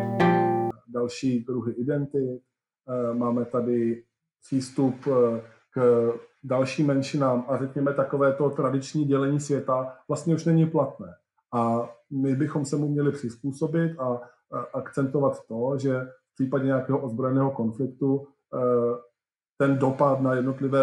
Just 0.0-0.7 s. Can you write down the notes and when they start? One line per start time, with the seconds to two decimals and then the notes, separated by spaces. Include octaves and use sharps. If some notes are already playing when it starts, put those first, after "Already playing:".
Already playing: A#2 G3
0.20 F3 G4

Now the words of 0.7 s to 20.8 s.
další druhy identit, máme tady přístup k dalším menšinám a řekněme takové to tradiční dělení světa vlastně už není platné. A my bychom se mu měli přizpůsobit a akcentovat to, že v případě nějakého ozbrojeného konfliktu ten dopad na jednotlivé